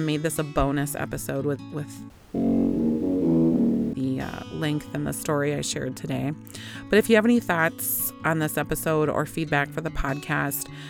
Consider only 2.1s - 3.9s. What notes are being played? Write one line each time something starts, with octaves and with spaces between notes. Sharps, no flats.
F#1
D#2
F#2
E2
D#1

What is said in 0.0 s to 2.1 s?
made this a bonus episode with, with